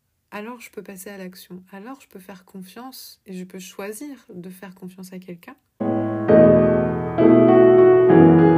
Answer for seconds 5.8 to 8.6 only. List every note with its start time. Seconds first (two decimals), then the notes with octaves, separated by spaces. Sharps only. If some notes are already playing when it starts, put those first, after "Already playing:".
Already playing: A2 G#3 B3 C#5
6.28 E2 B2 A3 D#5
7.18 B2 A3 E4
7.48 F#4
7.78 F#4
8.08 F#2 E3 B3 G#4
8.39 G#4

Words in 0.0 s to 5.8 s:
alors je peux passer à l'action. Alors je peux faire confiance et je peux choisir de faire confiance à quelqu'un